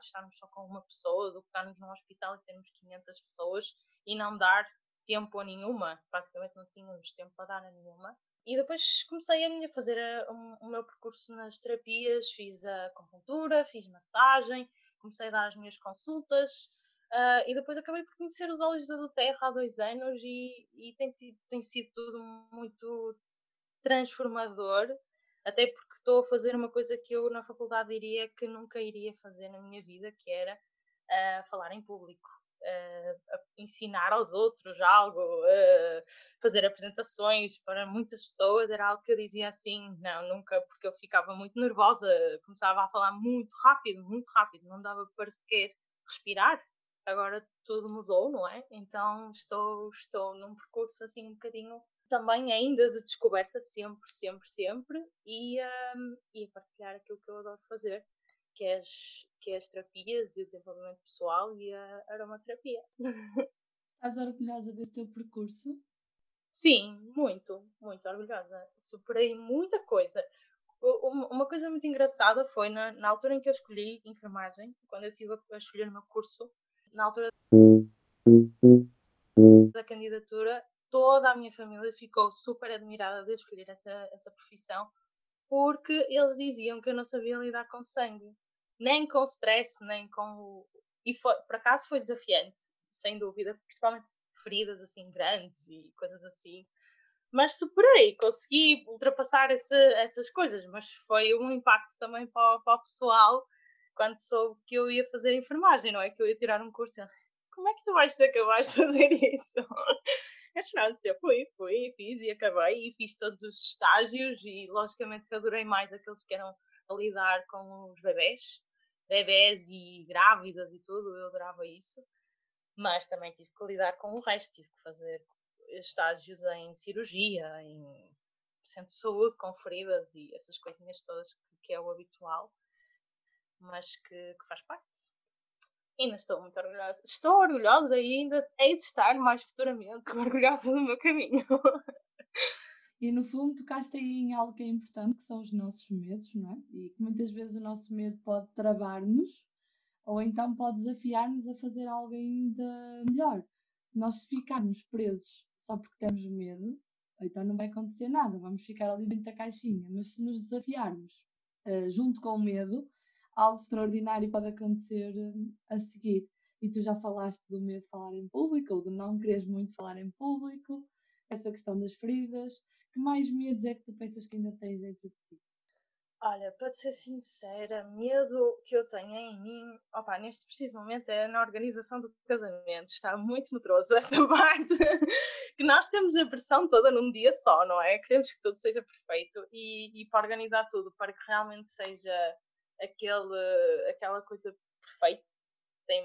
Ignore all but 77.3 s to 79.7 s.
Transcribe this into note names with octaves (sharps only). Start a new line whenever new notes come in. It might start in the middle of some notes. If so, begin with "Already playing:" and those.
A2
A#2
B2
A2